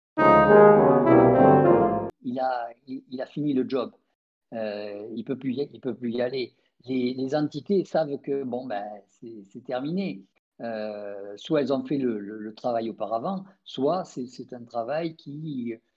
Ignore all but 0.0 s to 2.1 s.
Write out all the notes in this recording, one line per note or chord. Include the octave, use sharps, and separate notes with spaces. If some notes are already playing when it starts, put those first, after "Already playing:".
D2 C#3 F3 G#3 D#4
D#2 D#3 G#3
D#2 C#3 F#3 B3
C2 B2 G3 A#3 E4
G2 D3 F#3 A3 C4
A1 G#2 F3 A#3 F4